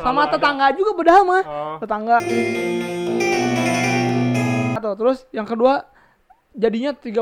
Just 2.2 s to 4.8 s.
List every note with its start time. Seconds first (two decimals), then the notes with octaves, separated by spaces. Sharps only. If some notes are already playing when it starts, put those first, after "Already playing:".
Already playing: A1 F4
2.29 A#3
2.55 F3
2.81 F3
3.07 A#1
3.20 G4
3.32 B1 F#4
3.56 F3 E4
3.66 F4
3.74 F#4
3.84 B1 G4
4.09 B1
4.35 A2 G#4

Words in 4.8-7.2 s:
tuh. Terus yang kedua jadinya tiga